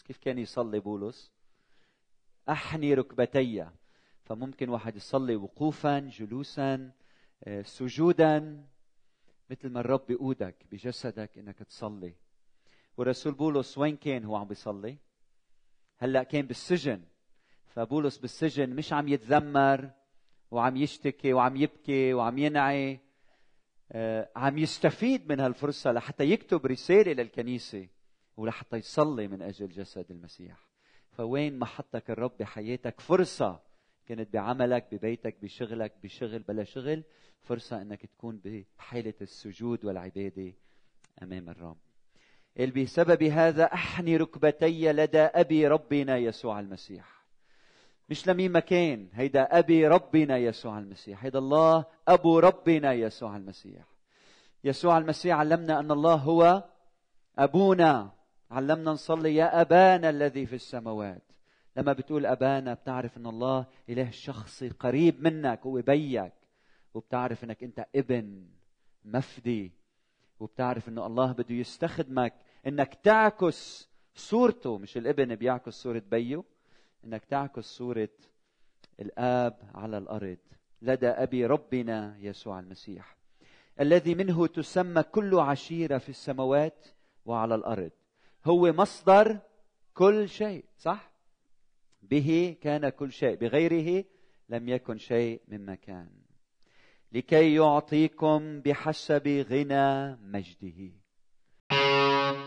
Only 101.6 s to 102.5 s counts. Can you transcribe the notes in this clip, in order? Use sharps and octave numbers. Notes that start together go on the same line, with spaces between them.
C#3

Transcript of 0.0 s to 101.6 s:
كيف كان يصلي بولس؟ أحني ركبتي. فممكن واحد يصلي وقوفا جلوسا سجودا مثل ما الرب بيقودك بجسدك إنك تصلي. ورسول بولس وين كان هو عم بيصلي؟ هلأ كان بالسجن. فبولس بالسجن مش عم يتذمر وعم يشتكي وعم يبكي وعم ينعي آه، عم يستفيد من هالفرصة لحتى يكتب رسالة للكنيسة ولحتى يصلي من أجل جسد المسيح. فوين محطك الرب بحياتك فرصة كانت بعملك ببيتك بشغلك بشغل بلا شغل فرصة إنك تكون بحالة السجود والعبادة أمام الرب. بسبب هذا أحني ركبتي لدى أبي ربنا يسوع المسيح. مش لمين مكان هيدا أبي ربنا يسوع المسيح. هيدا الله أبو ربنا يسوع المسيح. يسوع المسيح علمنا أن الله هو أبونا. علمنا نصلي يا أبانا الذي في السماوات. لما بتقول أبانا بتعرف إن الله إله شخصي قريب منك هو بيك. وبتعرف إنك أنت ابن مفدي. وبتعرف إنه الله بده يستخدمك إنك تعكس صورته. مش الابن بيعكس صورة بيه إنك تعكس صورة الآب على الأرض. لدى أبي ربنا يسوع المسيح الذي منه تسمى كل عشيرة في السماوات وعلى الأرض. هو مصدر كل شيء صح؟ به كان كل شيء بغيره لم يكن شيء مما كان لكي يعطيكم بحسب غنى مجده.